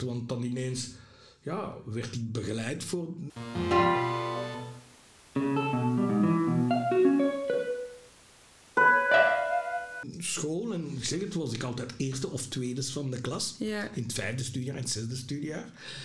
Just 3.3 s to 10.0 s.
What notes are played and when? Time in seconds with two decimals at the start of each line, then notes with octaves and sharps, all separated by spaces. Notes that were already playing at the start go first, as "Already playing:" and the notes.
3.36 A#2
3.55 F2 G#2 F3
3.71 G3 B3 F4
3.95 B2 A4
5.36 C#3
5.56 A4
5.73 B2
5.97 G3
6.09 G#2
6.23 E3
6.47 B2
6.71 F5
6.91 F#4
7.05 C#4
7.19 C#5
7.50 B4
8.77 B4 C#5
9.11 D5 E5 F5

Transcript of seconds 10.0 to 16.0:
school. En ik zeg het, was ik altijd eerste of tweede van de klas. Ja. In het vijfde studiejaar, in het zesde studiejaar.